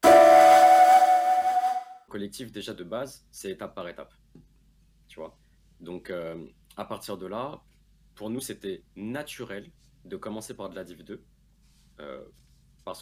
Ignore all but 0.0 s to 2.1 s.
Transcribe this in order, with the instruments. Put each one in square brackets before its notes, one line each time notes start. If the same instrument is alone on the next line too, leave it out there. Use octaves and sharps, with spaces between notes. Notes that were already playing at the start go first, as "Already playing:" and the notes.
[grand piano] E4 F4 D5 [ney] F#5